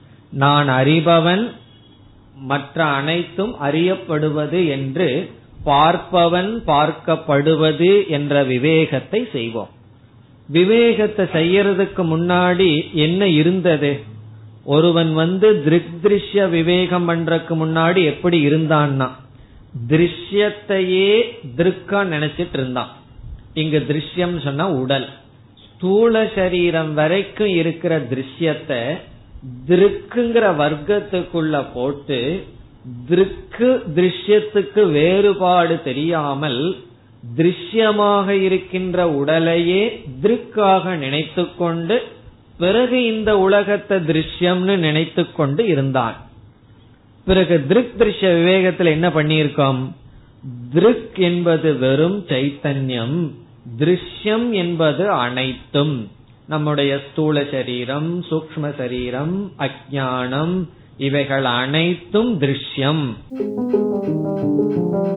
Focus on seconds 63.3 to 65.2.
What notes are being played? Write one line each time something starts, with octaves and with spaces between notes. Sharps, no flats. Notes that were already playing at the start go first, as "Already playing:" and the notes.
Already playing: C4
G#3
B3
G#3
G3
D#3
G3
D3
G#3
F3
G3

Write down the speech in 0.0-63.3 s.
நான் அறிபவன் மற்ற அனைத்தும் அறியப்படுவது என்று பார்ப்பவன் பார்க்கப்படுவது என்ற விவேகத்தை செய்வோம். விவேகத்தை செய்யறதுக்கு முன்னாடி என்ன இருந்தது? ஒருவன் வந்து திருஷ்ய விவேகம் பண்றதுக்கு முன்னாடி எப்படி இருந்தான்னா திருஷ்யத்தையே திருக்கா நினைச்சிட்டு இருந்தான். இங்கு திருஷ்யம் சொன்னா உடல். ஸ்தூல சரீரம் வரைக்கும் இருக்கிற திருஷ்யத்தை திருக்குங்கிற வர்க்கத்துக்குள்ள போட்டு திருக்கு திருஷ்யத்துக்கு வேறுபாடு தெரியாமல் திருஷ்யமாக இருக்கின்ற உடலையே திருக்காக நினைத்து கொண்டு பிறகு இந்த உலகத்தை திருஷ்யம்னு நினைத்து கொண்டு இருந்தான் பிறகு திருக் திருஷ்ய விவேகத்தில் என்ன பண்ணியிருக்கோம்? திருக் என்பது வெறும் சைத்தன்யம். திருஷ்யம் என்பது அனைத்தும். நம்முடைய ஸ்தூல சரீரம் சூக்ம சரீரம் அஜானம் இவைகள் அனைத்தும் திருஷ்யம்